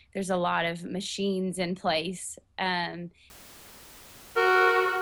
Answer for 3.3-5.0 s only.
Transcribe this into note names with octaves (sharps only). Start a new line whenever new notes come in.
F#4 A#4